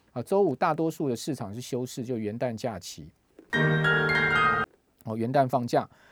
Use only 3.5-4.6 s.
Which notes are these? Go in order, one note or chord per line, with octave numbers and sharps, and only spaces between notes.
D#3 G3 A#3 G6 A#6
F6 G#6
C7
G6 A#6
F6
D#6 G6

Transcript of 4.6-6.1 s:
哦，元旦放假。